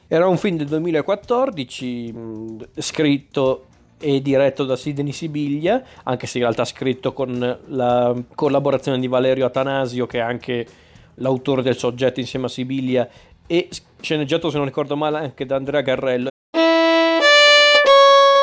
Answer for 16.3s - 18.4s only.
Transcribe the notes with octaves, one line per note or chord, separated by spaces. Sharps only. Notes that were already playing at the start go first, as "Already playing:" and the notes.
E4
D5
C#5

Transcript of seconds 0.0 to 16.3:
Era un film del 2014, scritto e diretto da Sidney Sibiglia, anche se in realtà scritto con la collaborazione di Valerio Atanasio, che è anche l'autore del soggetto insieme a Sibiglia, e sceneggiato, se non ricordo male, anche da Andrea Garrello.